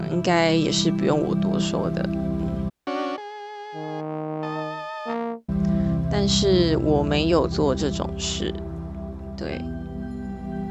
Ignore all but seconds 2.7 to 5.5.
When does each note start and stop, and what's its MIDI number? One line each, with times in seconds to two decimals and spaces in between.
2.87 3.16 61
2.87 3.16 62
2.87 3.16 66
3.18 4.00 68
3.75 4.82 51
4.43 5.13 75
4.43 5.13 81
5.06 5.34 58